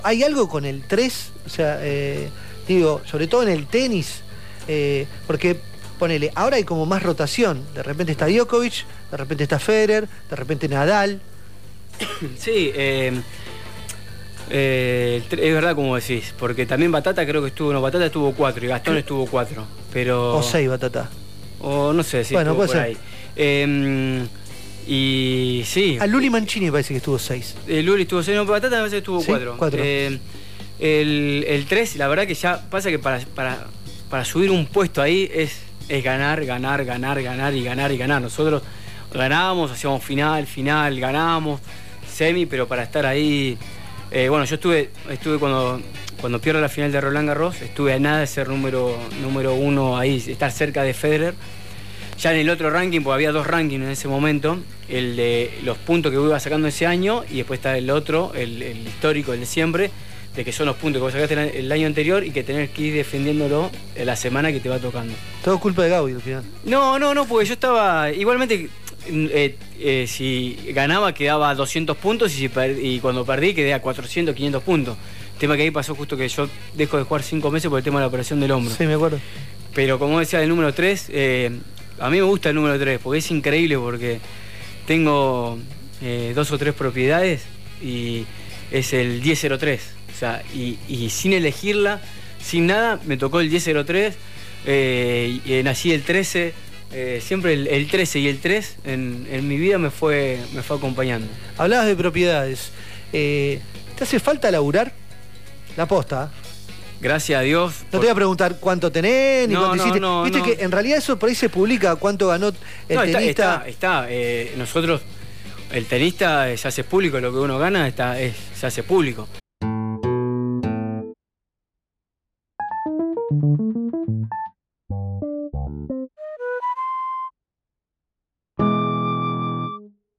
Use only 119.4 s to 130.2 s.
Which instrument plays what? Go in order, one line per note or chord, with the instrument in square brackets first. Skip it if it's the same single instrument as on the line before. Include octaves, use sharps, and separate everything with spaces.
[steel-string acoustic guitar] A2
B2
A2
[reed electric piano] G#5
A5
D#4
E4
A#4
D3
D3
A3
A#3
E4
A2
A5
[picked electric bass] G2
D4
C#2
D2
C4
[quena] D#5
B4
B5
C6
[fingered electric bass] B2 E3 [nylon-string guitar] G#3 [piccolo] D6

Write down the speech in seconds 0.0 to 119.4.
¿Hay algo con el 3? O sea, eh, digo, sobre todo en el tenis, eh, porque ponele, ahora hay como más rotación. De repente está Djokovic, de repente está Federer, de repente Nadal. Sí, eh, es verdad como decís, porque también Batata creo que estuvo, no, Batata estuvo cuatro y Gastón estuvo cuatro, pero... O seis Batata. O no sé, si bueno, puede por ser. ahí. Em, y sí. A Luli Mancini parece que estuvo 6. Eh, Luli estuvo 6, no, Batata parece que estuvo 4. Eh, el 3, la verdad que ya pasa que para, para, subir un puesto ahí es, es ganar, ganar, ganar, ganar y ganar y ganar. Nosotros ganábamos, hacíamos final, final, ganábamos, semi, pero para estar ahí. Eh, bueno, yo estuve, estuve cuando, cuando pierdo la final de Roland Garros, estuve a nada de ser número, número uno ahí, estar cerca de Federer ya en el otro ranking, porque había dos rankings en ese momento, el de los puntos que iba sacando ese año y después está el otro, el, histórico, el de siempre, de que son los puntos que vos sacaste el año anterior y que tenés que ir defendiéndolo en la semana que te va tocando. Todo culpa de Gaudi al final. No, no, no, porque yo estaba. Igualmente, eh, eh, si ganaba quedaba 200 puntos y, y cuando perdí quedé a 400, 500 puntos. Tema que ahí pasó justo que yo dejo de jugar 5 meses por el tema de la operación del hombro. Sí, me acuerdo. Pero como decía el número 3, a mí me gusta el número 3 porque es increíble porque tengo eh, dos o tres propiedades y es el 1003. O sea, y, sin elegirla, sin nada, me tocó el 1003 eh, y nací el 13. Eh, siempre el, 13 y el 3 en, mi vida me fue, me fue acompañando. Hablabas de propiedades. ¿Te hace falta laburar? La posta. Gracias a Dios. No te voy a preguntar cuánto tenés, ni cuánto hiciste. Viste que en realidad eso por ahí se publica, cuánto ganó el tenista. Está, está. Eh, nosotros, el tenista se hace público, lo que uno gana está, se hace público.